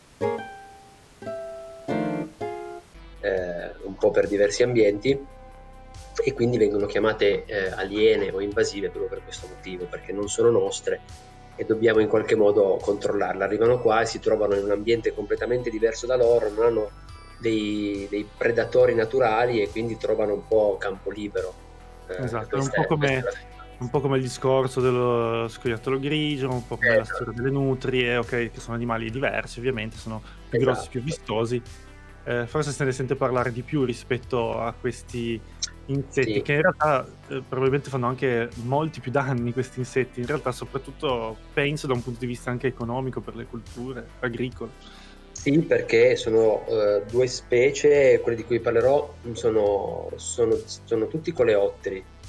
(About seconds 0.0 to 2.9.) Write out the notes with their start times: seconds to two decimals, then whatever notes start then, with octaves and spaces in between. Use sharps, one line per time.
0.21 A#3 G#4 A#4 C#5
0.38 G5
1.22 G4 E5
1.88 D#3 F3 A3 D4 F4
2.41 F4 G#4 F5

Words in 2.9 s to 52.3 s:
eh, un po' per diversi ambienti e quindi vengono chiamate eh, aliene o invasive proprio per questo motivo, perché non sono nostre e dobbiamo in qualche modo controllarle. Arrivano qua e si trovano in un ambiente completamente diverso da loro, non hanno dei, dei predatori naturali e quindi trovano un po' campo libero. Eh, Esatto, è un po' come- Un po' come il discorso dello scoiattolo grigio, un po' come Eh, la esatto. storia delle nutrie, ok, che sono animali diversi ovviamente, sono più Esatto. grossi, più vistosi. Eh, forse se ne sente parlare di più rispetto a questi insetti Sì. che in realtà eh, probabilmente fanno anche molti più danni questi insetti, in realtà soprattutto penso da un punto di vista anche economico per le culture agricole. Sì, perché sono eh, due specie, quelle di cui parlerò sono, sono, sono tutti coleotteri,